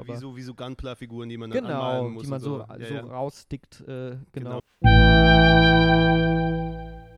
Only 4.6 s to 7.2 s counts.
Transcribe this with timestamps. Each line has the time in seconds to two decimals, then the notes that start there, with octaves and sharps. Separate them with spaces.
4.84 A1 E3 G5